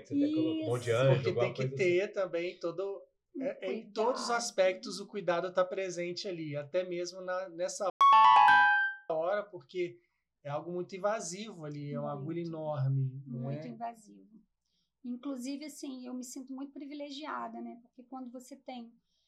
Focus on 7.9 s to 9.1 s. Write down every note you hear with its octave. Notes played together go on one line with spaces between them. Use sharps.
C#6
A5
B5
G#5
G6